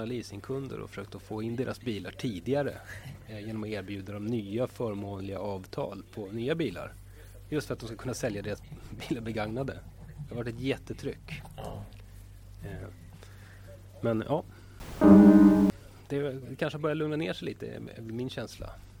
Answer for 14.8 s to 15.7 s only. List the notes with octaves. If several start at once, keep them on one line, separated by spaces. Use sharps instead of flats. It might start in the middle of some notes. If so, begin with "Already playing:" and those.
G3 G#3 D4 D#4